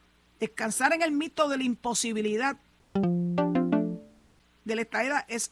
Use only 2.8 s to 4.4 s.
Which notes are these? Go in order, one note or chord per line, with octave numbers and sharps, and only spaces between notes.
G3
F3
D4 G4
C4 F4
A3 D4